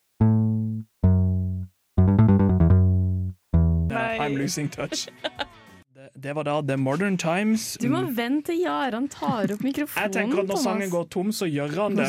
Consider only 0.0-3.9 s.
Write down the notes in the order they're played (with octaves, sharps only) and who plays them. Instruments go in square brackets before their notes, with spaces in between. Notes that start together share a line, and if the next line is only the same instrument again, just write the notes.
[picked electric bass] A2
F#2
F#2
G2
A2
G2
G2
F#2
E2
F#2
E2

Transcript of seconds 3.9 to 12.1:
Ja, Nei. I'm Losing Touch. Det, det var da The Modern Times. Du må vente til Jaran tar opp mikrofonen. Jeg tenker at Når sangen går tom, så gjør han det.